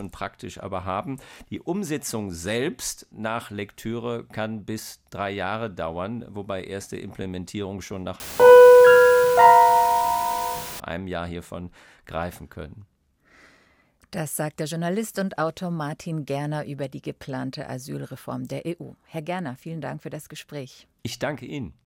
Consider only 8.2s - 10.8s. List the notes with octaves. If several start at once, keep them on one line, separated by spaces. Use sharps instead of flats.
B4
F6 G#6
F5 A#5 B5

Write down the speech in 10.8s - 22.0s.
einem Jahr hiervon greifen können. Das sagt der Journalist und Autor Martin Gerner über die geplante Asylreform der EU. Herr Gerner, vielen Dank für das Gespräch. Ich danke Ihnen.